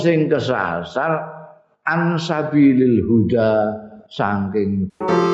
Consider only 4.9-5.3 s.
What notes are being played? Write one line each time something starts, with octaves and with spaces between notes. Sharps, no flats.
F#3
F3 G4 A4